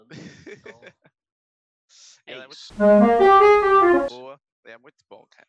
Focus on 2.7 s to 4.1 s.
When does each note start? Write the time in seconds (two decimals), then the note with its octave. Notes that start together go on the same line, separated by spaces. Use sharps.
2.79 G#3
2.99 A#3
3.20 G4
3.40 G#4
3.62 G4
3.82 F4
3.93 C#4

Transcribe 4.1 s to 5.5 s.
boa. É muito bom, cara.